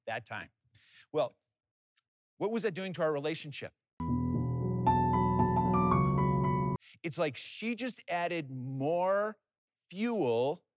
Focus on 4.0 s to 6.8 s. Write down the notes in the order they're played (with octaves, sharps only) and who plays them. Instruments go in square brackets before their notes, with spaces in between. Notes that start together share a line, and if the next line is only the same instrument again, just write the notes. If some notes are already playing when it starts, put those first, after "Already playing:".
Already playing: [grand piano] E2 B5
E1
E1
F#3
E2 A5
F#3 B5
E1 A5
A5
F#3
D6
C#2 C#6
F#3 B5
C#2 B5